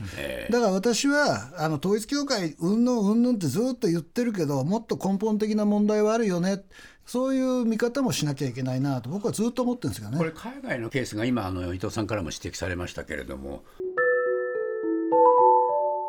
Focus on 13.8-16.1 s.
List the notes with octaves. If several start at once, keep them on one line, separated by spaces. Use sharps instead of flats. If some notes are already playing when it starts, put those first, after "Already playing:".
Already playing: F#4
B4 E6 A6
F#4
A4
E4
B4 A5
B5
F#4 A5
D5